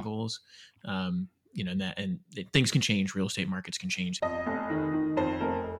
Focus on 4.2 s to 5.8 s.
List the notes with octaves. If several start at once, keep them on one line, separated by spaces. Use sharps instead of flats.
F2 D#5
F1
D#3
D#3
F2 C5
F1 A#4